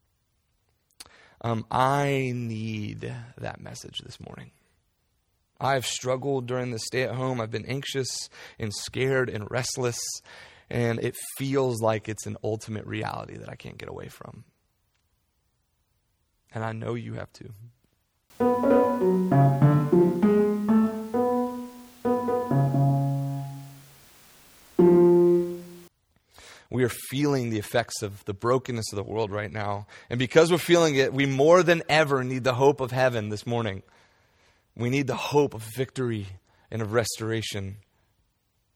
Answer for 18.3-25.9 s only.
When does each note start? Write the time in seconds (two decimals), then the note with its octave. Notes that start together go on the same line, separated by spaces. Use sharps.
18.40 B3
18.63 C#4
18.70 B3
19.01 F#3
19.32 C#3
19.62 D3
19.92 F3
20.22 G#3
20.68 A3
21.14 B3
22.05 B3
22.28 B3
22.51 C#3
22.74 C#3
24.79 F3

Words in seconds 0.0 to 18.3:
Um, I need that message this morning. I've struggled during the stay at home. I've been anxious and scared and restless, and it feels like it's an ultimate reality that I can't get away from. And I know you have to.